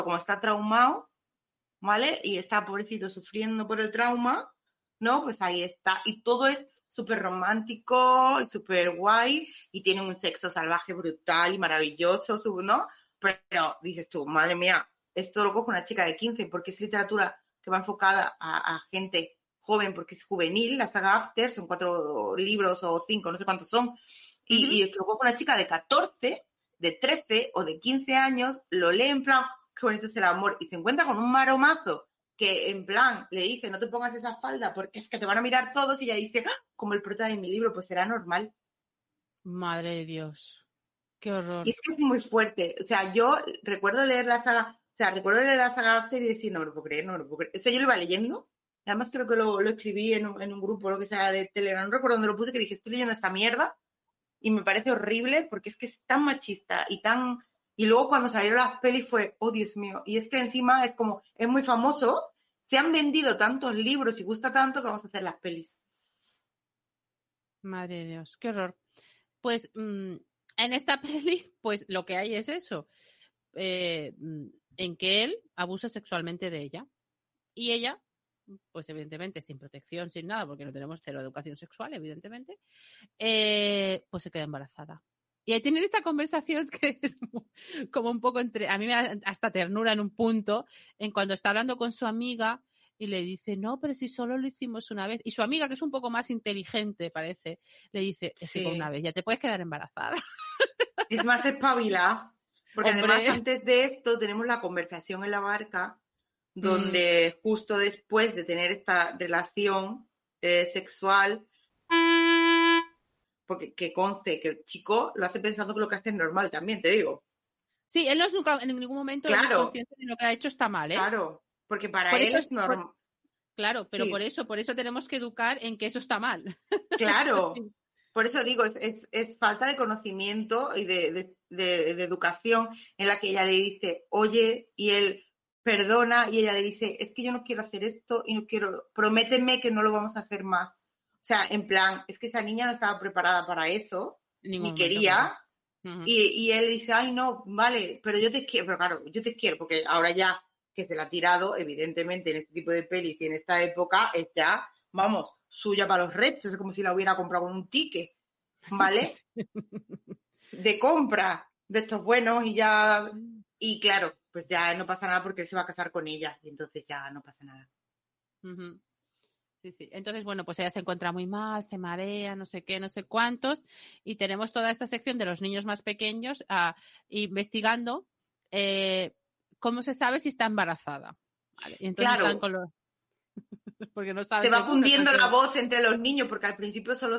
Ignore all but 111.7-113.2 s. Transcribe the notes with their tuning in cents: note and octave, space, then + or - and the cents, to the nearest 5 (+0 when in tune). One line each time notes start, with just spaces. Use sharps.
E4 +20